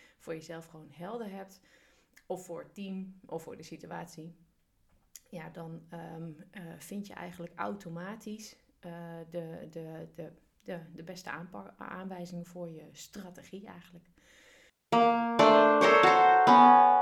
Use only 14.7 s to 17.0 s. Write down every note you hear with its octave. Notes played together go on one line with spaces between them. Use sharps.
A#3
A3 D4 C5 D5
A4 A#4 C5 C#5
F#4 C5
B3 C#4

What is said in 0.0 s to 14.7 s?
voor jezelf gewoon helder hebt, of voor het team of voor de situatie, ja, dan um, vind je eigenlijk automatisch de, de, de, de, de beste aanpak, aanwijzingen voor je strategie eigenlijk.